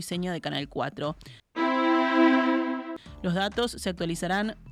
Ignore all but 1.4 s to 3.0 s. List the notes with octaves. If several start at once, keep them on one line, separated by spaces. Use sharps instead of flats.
C4 E4